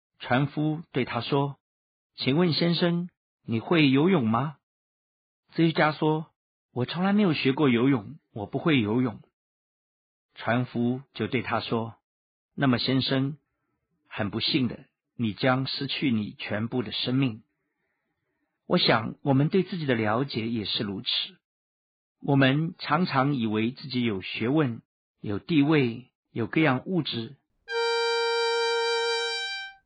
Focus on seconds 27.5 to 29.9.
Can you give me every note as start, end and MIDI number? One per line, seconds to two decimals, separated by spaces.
27.70 29.44 70
27.70 29.73 79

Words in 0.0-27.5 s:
船夫对他说：“请问先生，你会游泳吗？”哲学家说：“我从来没有学过游泳，我不会游泳。”船夫就对他说：“那么，先生，很不幸的，你将失去你全部的生命。”我想，我们对自己的了解也是如此。我们常常以为自己有学问、有地位、有各样物质。